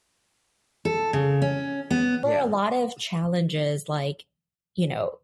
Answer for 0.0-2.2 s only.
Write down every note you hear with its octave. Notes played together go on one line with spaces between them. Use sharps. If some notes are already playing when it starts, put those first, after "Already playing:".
A4
C#3
C#4
B3